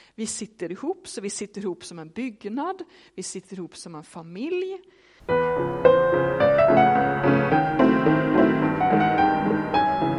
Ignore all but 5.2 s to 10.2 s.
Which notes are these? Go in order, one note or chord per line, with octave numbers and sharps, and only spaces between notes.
E2 B4
C#3 F3
E2 C5
C#3 F3
C#2 D5
E5
C#3 F3 A3 C#4
F#5
C#2
C#3 F3 A3 C#4
D#3 G5
F#3 A3 C4 E4
D#3
F#3 A3 C4 E4
G2
F#5
D#3 G#3
F#5
G2 G5
D#3 G#3
F#2 G#5
C#3 E3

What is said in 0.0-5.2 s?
Vi sitter ihop, så vi sitter ihop som en byggnad, vi sitter ihop som en familj.